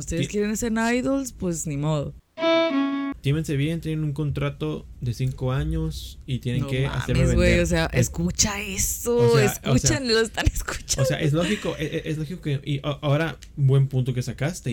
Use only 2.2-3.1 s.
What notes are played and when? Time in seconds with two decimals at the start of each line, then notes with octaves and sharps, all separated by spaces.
2.39 E4
2.73 C#4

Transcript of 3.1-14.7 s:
Llévense bien, tienen un contrato de 5 años y tienen No que mames, hacerme vender. güey, o sea, Es- escucha eso, O sea, o escuchan, sea- lo están escuchando. O sea, es lógico, e- e- es, lógico que... Y ahora, buen punto que sacaste.